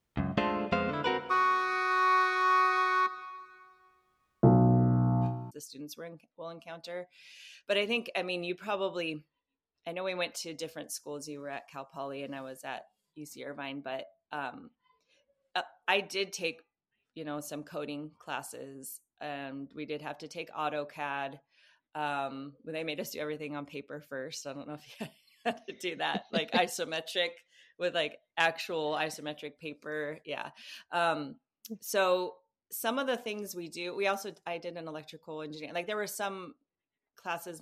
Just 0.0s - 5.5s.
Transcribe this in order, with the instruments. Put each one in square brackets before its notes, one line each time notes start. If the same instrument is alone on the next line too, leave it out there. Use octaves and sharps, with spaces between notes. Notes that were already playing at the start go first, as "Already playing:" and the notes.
[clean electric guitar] C#2 F#2
G#3 A3 D4 F4 A4 C5
F2 G#3 B3 C5 F5
D3 E4
C4 F#4 A#4 B4
[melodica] F#4 C#6 D#6
[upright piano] B1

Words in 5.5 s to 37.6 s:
the students will encounter. But i think i mean you probably i know we went to different schools. You were at cal poly and i was at uc irvine but um, uh, i did take you know some coding classes and we did have to take AutoCAD. Um, they made us do everything on paper first. I don't know if you had to do that, like isometric with like actual isometric paper. Yeah. Um, so some of the things we do, we also I did an electrical engineering. Like there were some classes